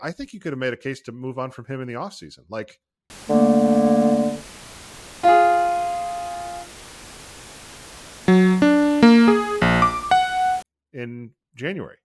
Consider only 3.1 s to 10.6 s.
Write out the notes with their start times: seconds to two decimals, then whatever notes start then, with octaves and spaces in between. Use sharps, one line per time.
3.29 D3 A3 A#3
5.23 F4 G#4
8.28 F#3
8.62 D4
9.03 A#3
9.28 G#4
9.62 A#1
9.82 D6
10.11 F#5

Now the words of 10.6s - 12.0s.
in January.